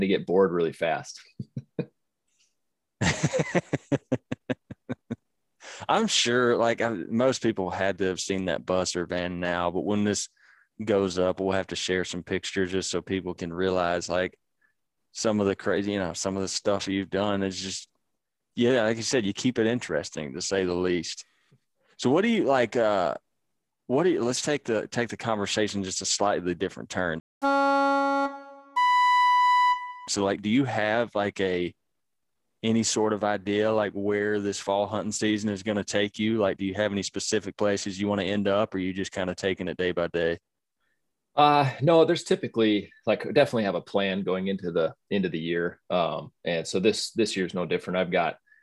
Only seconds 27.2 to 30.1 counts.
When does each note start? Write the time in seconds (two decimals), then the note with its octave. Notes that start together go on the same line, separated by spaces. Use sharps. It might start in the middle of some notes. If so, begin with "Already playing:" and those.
27.43 C#4
28.76 B5